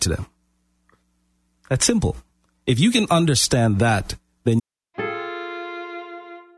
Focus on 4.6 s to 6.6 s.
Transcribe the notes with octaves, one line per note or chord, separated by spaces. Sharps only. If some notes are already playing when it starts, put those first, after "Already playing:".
F4 G#4 A4